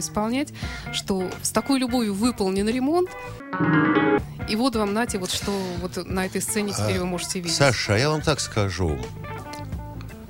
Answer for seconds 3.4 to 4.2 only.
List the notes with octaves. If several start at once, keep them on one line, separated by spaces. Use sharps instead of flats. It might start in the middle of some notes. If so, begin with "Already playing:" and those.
Already playing: C#4
F#3
D#3 G#3
A#3
B3
C#4 G#4